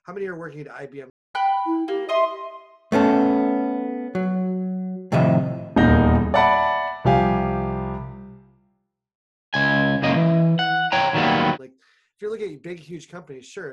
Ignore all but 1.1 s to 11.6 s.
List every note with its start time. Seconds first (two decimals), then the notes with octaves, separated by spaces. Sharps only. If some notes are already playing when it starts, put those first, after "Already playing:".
1.35 G5 B5 F#6
1.66 E4
1.88 A#3 G4
2.09 D#5 E5 C6 D#6
2.92 A3 B3 C#4 A4
4.15 F#3
5.12 A2 C3 D#3 F3 D#5 E5
5.76 D#1 E2 A#3 D#4 G6 A#6
6.34 D5 E5 F#5 A5 B5
7.04 C2 F3 G4 F5 G#5
9.54 C#2 G#5
10.03 C#2 F#2 A#3 D#5
10.16 E3
10.59 F#5
10.92 C#5 G5 A#5
11.14 D#3 F#3 G3 A#3 B3